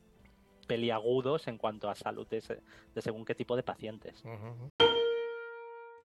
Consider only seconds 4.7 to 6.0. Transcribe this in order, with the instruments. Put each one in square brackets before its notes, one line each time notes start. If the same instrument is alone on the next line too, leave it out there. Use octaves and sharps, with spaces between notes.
[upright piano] A#4 G7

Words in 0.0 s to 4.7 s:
peliagudos en cuanto a salud de, según qué tipo de pacientes.